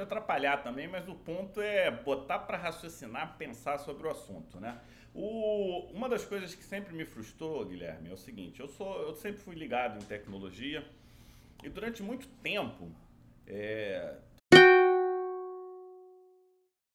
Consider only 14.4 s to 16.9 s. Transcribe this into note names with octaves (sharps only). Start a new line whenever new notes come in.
F#4 G5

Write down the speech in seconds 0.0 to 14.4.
atrapalhar também, mas o ponto é botar para raciocinar, pensar sobre o assunto, né? O, uma das coisas que sempre me frustrou, Guilherme, é o seguinte: eu sou, eu sempre fui ligado em tecnologia e durante muito tempo, é,